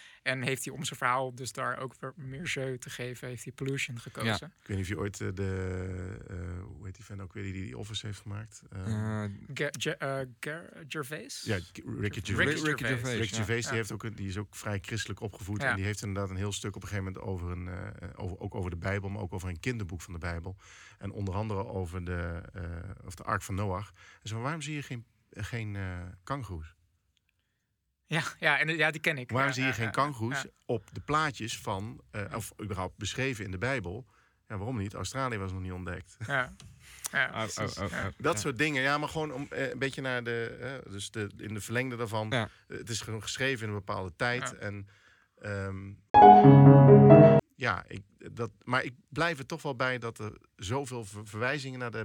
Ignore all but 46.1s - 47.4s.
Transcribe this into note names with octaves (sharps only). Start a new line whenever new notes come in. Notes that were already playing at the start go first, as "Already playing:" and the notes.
G#5
G#3 F#5
C#3
C#3
G#3
D#3 E5